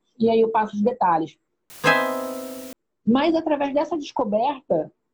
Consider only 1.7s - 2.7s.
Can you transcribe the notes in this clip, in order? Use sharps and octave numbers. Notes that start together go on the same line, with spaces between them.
B3 C4 D#4 C5 E5 G#5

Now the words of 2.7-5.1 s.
Mas através dessa descoberta